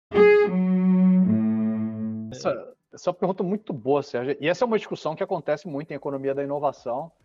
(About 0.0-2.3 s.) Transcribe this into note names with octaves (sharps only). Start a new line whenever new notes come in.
G#4
F#3
A2